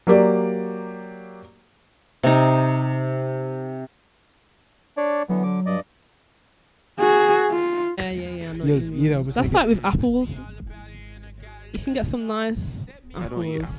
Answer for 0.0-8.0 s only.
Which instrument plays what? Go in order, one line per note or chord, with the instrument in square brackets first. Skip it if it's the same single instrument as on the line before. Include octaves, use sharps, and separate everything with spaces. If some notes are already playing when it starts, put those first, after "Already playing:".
[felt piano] F#3 A#3 G4 D5
[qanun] C3 D#4
[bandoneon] D4 C#5 D5
[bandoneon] D3 E3 B3 [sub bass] F#3
[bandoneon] D3 D6
G2 D5 D#5
[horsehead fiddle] F#4 G#4
F4